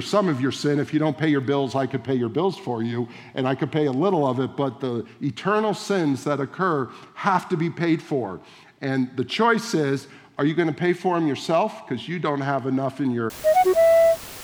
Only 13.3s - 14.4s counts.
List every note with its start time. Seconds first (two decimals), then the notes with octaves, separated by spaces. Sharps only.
13.45 D#5
13.55 F#5
13.65 F#4
13.75 E5